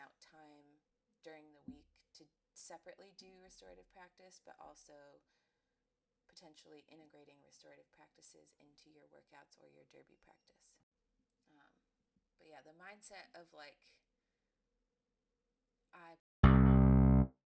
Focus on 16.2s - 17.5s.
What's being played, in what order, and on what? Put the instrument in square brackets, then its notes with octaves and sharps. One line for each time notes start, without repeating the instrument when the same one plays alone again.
[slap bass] C2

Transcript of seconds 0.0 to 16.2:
out time during the week to separately do restorative practice, but also potentially integrating restorative practices into your workouts or your derby practice. Um, but yeah, the mindset of like, I